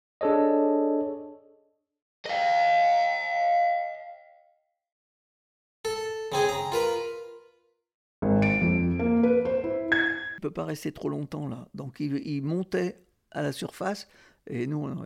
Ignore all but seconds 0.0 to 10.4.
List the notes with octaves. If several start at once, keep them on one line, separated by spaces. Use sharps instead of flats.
D4 G#4 A4 C#5 D#5
D#5 F5
A4
C#3 C4 G#4
A#5
F4 A#4 B4
G#1
D7
F2
A#3
B4
C5
E4
G#6